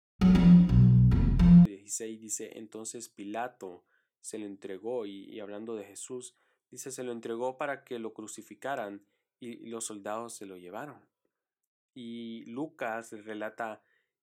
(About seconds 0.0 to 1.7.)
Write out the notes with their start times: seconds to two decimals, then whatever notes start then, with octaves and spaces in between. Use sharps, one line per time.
0.21 F#3
0.35 F3 D4
0.69 B1
1.11 F1 D#2
1.39 F3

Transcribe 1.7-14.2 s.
16, dice, entonces Pilato se lo entregó y, hablando de Jesús, dice, se lo entregó para que lo crucificaran y, los soldados se lo llevaron. Y Lucas relata